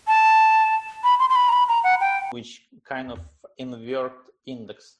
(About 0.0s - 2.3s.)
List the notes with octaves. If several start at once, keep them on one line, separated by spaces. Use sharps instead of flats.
A5
B5
C6
C6
B5
A#5
B5
A#5
F#5
G5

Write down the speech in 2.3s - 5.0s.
which kind of invert index,